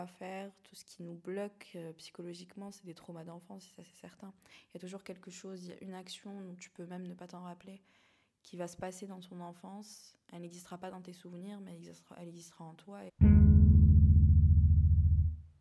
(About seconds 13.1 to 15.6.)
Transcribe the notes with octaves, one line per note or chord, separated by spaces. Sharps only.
F#1 D#2 G#3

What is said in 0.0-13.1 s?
à faire, tout ce qui nous bloque psychologiquement, c'est des traumas d'enfance, ça c'est certain. Il y a toujours quelque chose, il y a une action dont tu peux même ne pas t'en rappeler, qui va se passer dans ton enfance. Elle n'existera pas dans tes souvenirs, mais elle existera, elle existera en toi et